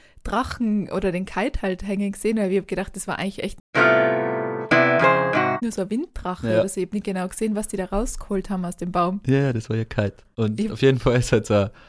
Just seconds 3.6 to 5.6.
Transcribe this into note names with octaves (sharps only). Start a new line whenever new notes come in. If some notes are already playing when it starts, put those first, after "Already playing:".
A2 C3 G3 A3 B3 F4
C3 B3 E4 D5
F2 C#3 G#4 C5
G#2 C3 F#4